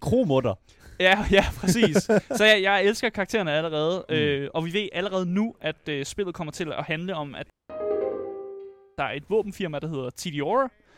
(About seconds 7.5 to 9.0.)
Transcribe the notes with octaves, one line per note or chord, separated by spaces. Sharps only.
D#5
G#4
G4
C5
G4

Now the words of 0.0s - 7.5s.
Kromutter. Ja, ja, præcis. så jeg, jeg elsker karaktererne allerede, Mm. øh, og vi ved allerede nu, at øh, spillet kommer til at handle om, at